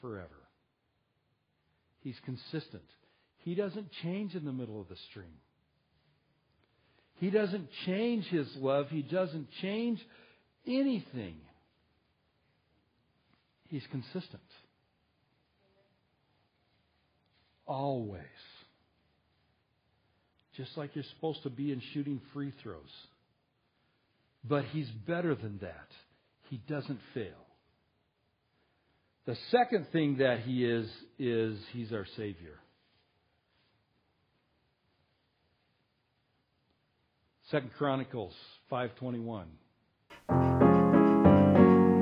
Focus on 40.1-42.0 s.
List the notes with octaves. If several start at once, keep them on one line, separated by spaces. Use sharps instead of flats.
F2 C3 F3
F3 G#3 C#4 F4 G#4
G#3 C#4 E4 G#4
G2 D3 G3 C4
F#3 A#3 C#4